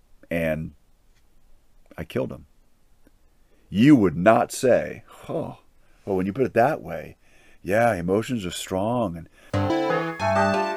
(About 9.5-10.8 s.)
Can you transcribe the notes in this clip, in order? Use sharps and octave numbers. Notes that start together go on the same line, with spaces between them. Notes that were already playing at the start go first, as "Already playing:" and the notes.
G2 D3 C4
E4
E3 G#4 C#6
G2 A3 G#5 A5
D4 G4 D#5 A5
G3 F4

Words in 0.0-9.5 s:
and I killed him you would not say, oh, well, when you put it that way, yeah, emotions are strong and